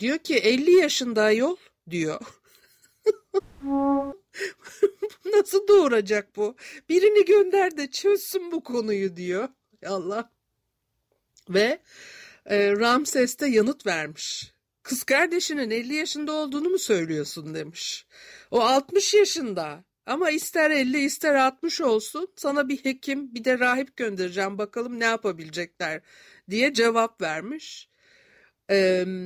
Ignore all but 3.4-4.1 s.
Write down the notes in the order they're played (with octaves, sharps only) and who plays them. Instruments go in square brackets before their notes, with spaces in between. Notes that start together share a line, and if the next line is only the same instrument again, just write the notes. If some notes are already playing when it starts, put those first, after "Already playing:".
[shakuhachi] C#4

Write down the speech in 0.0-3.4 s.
diyor ki 50 yaşında yol diyor.